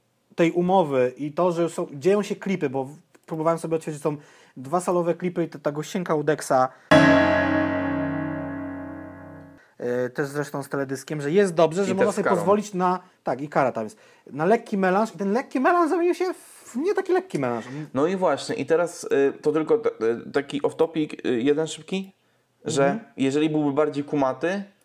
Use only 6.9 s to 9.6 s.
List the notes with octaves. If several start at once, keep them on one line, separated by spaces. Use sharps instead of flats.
F#1 D#3 C#4 D#5 E5 G#6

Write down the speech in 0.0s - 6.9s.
tej umowy i to, że są, dzieją się klipy, bo próbowałem sobie odświeżyć, są dwa salowe klipy i ta, ta gościenka Udexa,